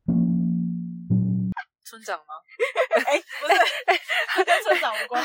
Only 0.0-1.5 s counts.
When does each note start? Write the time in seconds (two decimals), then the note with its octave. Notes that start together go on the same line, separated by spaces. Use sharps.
0.08 F3 A#3 C#4
1.10 A#2 F#3 C#4